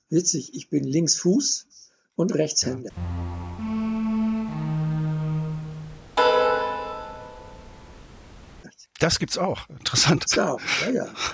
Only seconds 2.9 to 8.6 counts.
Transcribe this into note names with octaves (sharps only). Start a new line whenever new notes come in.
F2
A3
D#3
G#3 C4 A4 B4